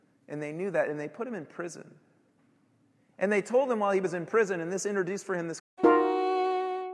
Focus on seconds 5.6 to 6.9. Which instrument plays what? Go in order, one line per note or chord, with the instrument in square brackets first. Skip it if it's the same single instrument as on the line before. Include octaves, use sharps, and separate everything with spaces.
[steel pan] D#4 F4 A#4 [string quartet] F#4